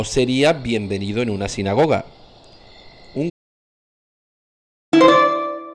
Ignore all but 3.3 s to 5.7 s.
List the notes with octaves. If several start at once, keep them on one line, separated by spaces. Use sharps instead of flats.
E4
C5
D5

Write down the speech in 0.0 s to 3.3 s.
sería bienvenido en una sinagoga. Un